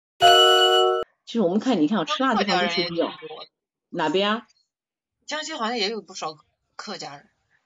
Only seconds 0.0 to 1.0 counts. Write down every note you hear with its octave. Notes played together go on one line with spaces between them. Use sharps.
F#4 A#4 D#5 F5 E6 F#6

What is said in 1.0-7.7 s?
就是我们看你看我吃辣的地方比较哪边啊？江西好像也有不少客家人。